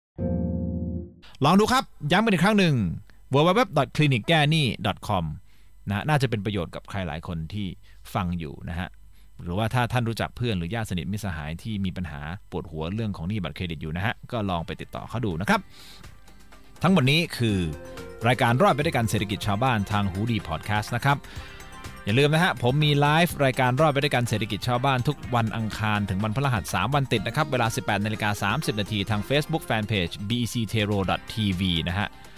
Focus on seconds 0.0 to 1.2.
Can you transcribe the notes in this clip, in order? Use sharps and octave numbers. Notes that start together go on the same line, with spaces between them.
E2 G2 A#2 F3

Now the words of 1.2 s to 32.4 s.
ลองดูครับ ย้ำกันอีกครั้งหนึ่ง www.clinicgani.com นะน่าจะเป็นประโยชน์กับใครหลายคนที่ฟังอยู่นะฮะหรือว่าถ้าท่านรู้จักเพื่อนหรือญาติสนิทมิสหายที่มีปัญหาปวดหัวเรื่องของหนี้บัตรเครดิตอยู่นะฮะก็ลองไปติดต่อเขาดูนะครับทั้งหมดนี้คือรายการรอดไปด้วยกันเศรษฐกิจชาวบ้านทางหูดีพอดแคสต์นะครับ อย่าลืมนะฮะ ผมมีไลฟ์รายการรอดไปด้วยกันเศรษฐกิจชาวบ้านทุกวันอังคาร ถึงวันพฤหัส 3 วันติดนะครับ เวลา 18นาฬิกา30 นาทีทาง Facebook Fanpage bectero.tv นะฮะ